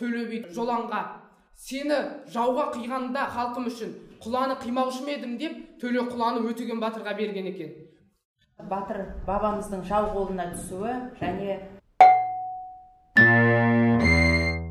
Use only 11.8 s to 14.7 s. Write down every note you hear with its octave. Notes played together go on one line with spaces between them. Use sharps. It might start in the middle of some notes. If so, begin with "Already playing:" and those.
F#5
A#2 A6
E2 C7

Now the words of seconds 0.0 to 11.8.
төле би жоланға сені жауға қиғанда халқым үшін құланы қимаушы ма едім деп төреқұланы өтеген батырға берген екен. Батыр бабамыздың жау қолына түсуі және